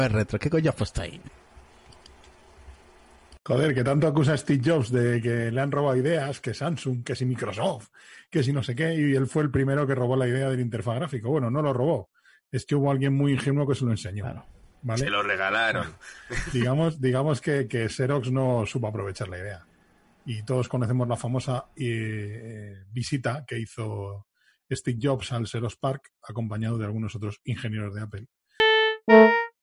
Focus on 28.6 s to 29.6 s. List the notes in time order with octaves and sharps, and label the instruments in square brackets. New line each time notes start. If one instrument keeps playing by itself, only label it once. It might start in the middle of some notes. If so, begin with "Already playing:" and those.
Already playing: [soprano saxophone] A4
[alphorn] A3 [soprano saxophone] A#4